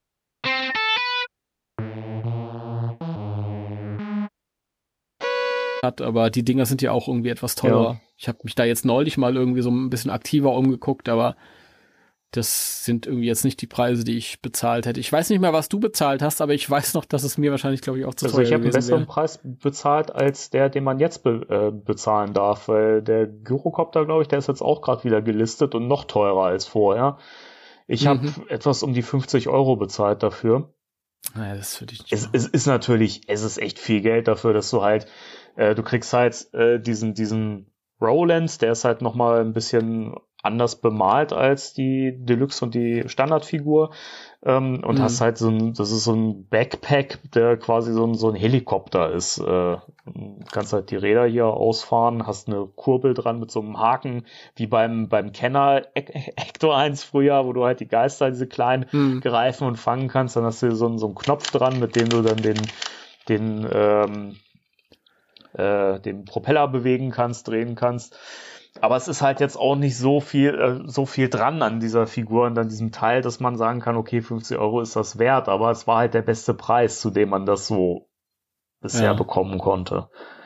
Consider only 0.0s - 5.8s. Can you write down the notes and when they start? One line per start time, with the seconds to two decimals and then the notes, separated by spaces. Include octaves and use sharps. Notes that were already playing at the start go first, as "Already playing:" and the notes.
0.45 C4
0.75 A4
0.97 B4
1.79 A2
2.24 A#2
3.01 E3
3.16 G#2
3.99 G#3
5.21 B4 C#5